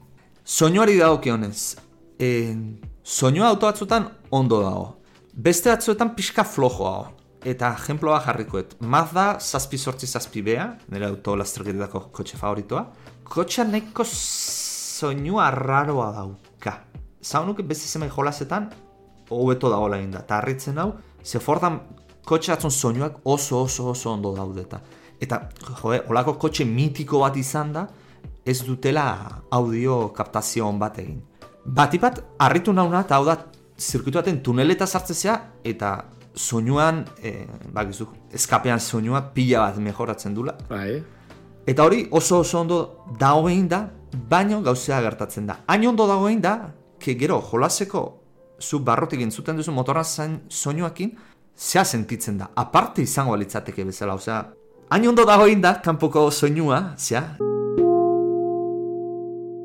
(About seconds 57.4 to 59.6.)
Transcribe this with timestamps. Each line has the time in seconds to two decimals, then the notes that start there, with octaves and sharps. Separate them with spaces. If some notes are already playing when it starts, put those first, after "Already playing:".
Already playing: B2 A3 C4 G#4
57.78 F4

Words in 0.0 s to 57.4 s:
Soinuari dagokionez, e, soinua auto batzutan ondo dago. Beste batzuetan pixka flojo dago. Eta ejemploa jarrikoet. Mazda zazpi sortzi zazpi bea, nire auto lasterketako kotxe favoritoa. Kotxea nahiko soinua raroa dauka. Zaunuke beste zemai jolasetan, hobeto dagoela egin da. Eta harritzen hau, ze fordan kotxe batzun soinuak oso oso oso ondo daudeta. Eta, joe, holako kotxe mitiko bat izan da, ez dutela audio kaptazio on bat egin. Batipat, harritu nauna, eta hau da, zirkuitu baten tuneleta sartzezea, eta soinuan, e, bakizu, eskapean soinua pila bat mejoratzen dula. Bai. Eta hori oso oso ondo dagoen da, baino gauzea gertatzen da. Hain ondo dagoen da, ke gero jolaseko zu barrotik entzuten duzu motorra zain soinuakin, zea sentitzen da. Aparte izango litzateke bezala, osea, hain ondo dagoen da, kanpoko soinua, zea,